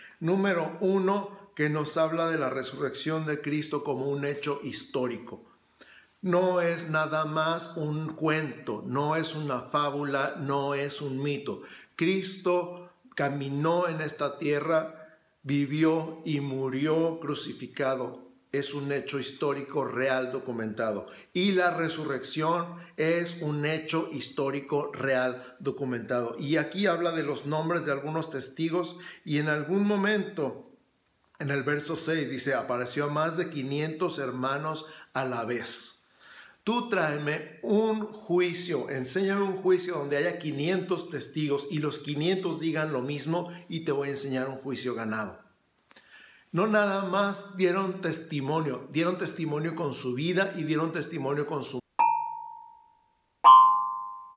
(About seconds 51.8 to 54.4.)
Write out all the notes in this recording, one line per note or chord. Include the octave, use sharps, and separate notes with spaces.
A5 A#5
G#5 A#5 C6 D6